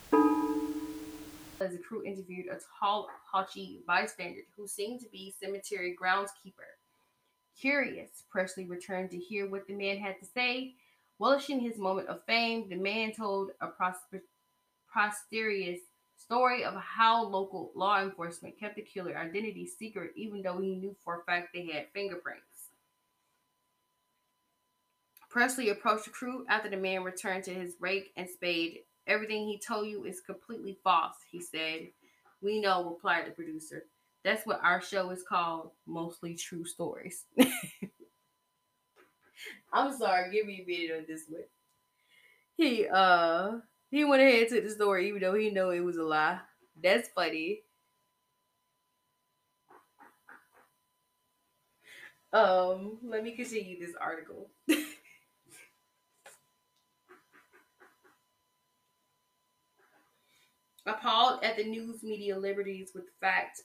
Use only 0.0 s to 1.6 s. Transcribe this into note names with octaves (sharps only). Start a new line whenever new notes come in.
D4 D#4 A4 B5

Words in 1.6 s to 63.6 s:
as the crew interviewed a tall, haughty bystander who seemed to be cemetery groundskeeper. Curious, Presley returned to hear what the man had to say. Relishing his moment of fame, the man told a prosperous story of how local law enforcement kept the killer identity secret, even though he knew for a fact they had fingerprints. Presley approached the crew after the man returned to his rake and spade. Everything he told you is completely false, he said. We know, replied the producer. That's what our show is called, Mostly True Stories. I'm sorry, give me a minute on this one. He uh he went ahead to the story even though he knew it was a lie. That's funny. Um, let me continue this article. Appalled at the news media liberties with facts,